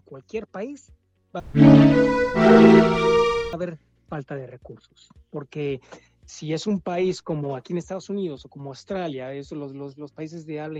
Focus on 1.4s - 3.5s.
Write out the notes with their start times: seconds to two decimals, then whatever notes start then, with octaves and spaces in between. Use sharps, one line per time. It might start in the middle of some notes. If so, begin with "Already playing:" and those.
1.53 D3 A3 C#4 D#4
1.87 B4
2.33 E3 A3 F#4 G4 A#4 E5
2.87 A#4 D6